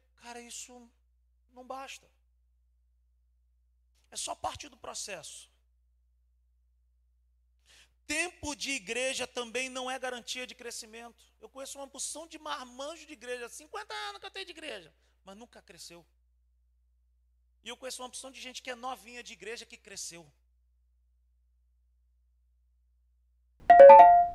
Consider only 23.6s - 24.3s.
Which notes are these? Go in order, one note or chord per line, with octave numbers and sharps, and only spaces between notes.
F5
C#5
A5
F5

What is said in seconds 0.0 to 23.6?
cara, isso não basta. É só parte do processo. Tempo de igreja também não é garantia de crescimento. Eu conheço uma porção de marmanjos de igreja, 50 anos que eu tenho de igreja, mas nunca cresceu. E eu conheço uma porção de gente que é novinha de igreja que cresceu.